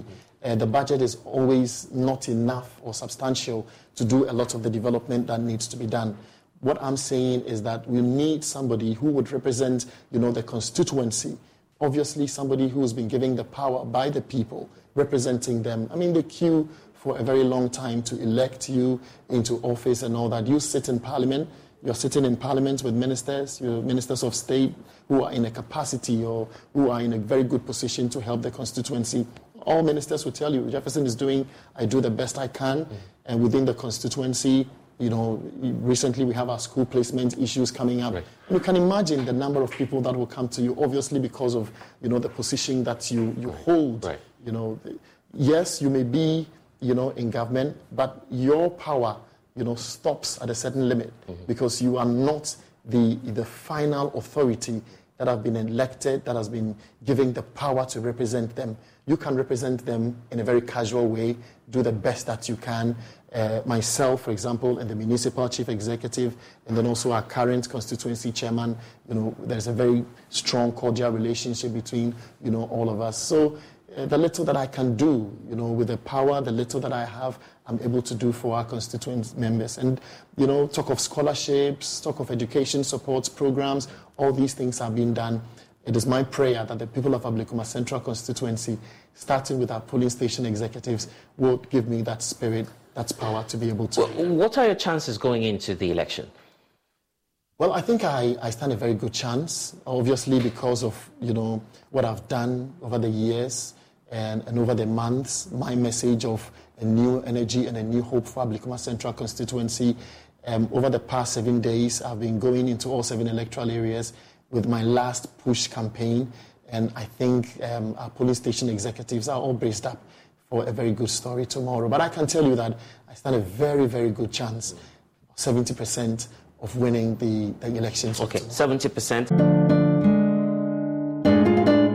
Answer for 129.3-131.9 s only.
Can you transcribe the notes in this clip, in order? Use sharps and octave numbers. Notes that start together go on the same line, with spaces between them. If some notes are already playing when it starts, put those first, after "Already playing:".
Already playing: D3 F3 A3
D4 D5
D4 D5
D3 G#3
A2 G#3 D4 D5
F4 F5
F5
D4 D5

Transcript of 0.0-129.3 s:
Mm. Uh, the budget is always not enough or substantial to do a lot of the development that needs to be done. What I'm saying is that we need somebody who would represent, you know, the constituency. Obviously, somebody who's been given the power by the people, representing them. I mean, the queue for a very long time to elect you into office and all that. You sit in parliament, you're sitting in parliament with ministers, you're ministers of state who are in a capacity or who are in a very good position to help the constituency. All ministers will tell you, Jefferson is doing, I do the best I can, mm. and within the constituency, you know, recently we have our school placement issues coming up. Right. You can imagine the number of people that will come to you, obviously because of, you know, the position that you, you right. hold. Right. You know, yes, you may be you know, in government, but your power, you know, stops at a certain limit mm-hmm. because you are not the, the final authority that have been elected, that has been given the power to represent them. You can represent them in a very casual way, do the best that you can. Uh, myself, for example, and the municipal chief executive, and then also our current constituency chairman, you know, there's a very strong, cordial relationship between, you know, all of us. So uh, the little that I can do, you know, with the power, the little that I have, I'm able to do for our constituent members. And, you know, talk of scholarships, talk of education support programs, all these things are being done. It is my prayer that the people of Ablekuma Central constituency, starting with our polling station executives, will give me that spirit, that power to be able to. Well, what are your chances going into the election? Well, I think I, I stand a very good chance, obviously because of, you know, what I've done over the years and, and over the months, my message of a new energy and a new hope for Ablekuma Central constituency. Um, over the past seven days, I've been going into all seven electoral areas with my last push campaign, and I think um, our police station executives are all braced up for a very good story tomorrow. But I can tell you that I stand a very, very good chance, 70% of winning the, the elections. Okay, 70%,